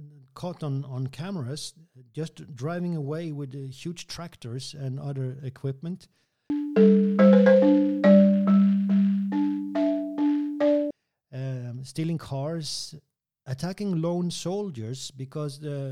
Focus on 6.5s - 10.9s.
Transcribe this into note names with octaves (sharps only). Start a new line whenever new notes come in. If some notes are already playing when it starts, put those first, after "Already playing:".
Already playing: D4
G3 A4
G3 C5
B4
C5
D4
G3 D5
G3
G3
D4
D4 E5
D4
D4 D5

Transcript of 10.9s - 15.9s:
um, stealing cars, attacking lone soldiers because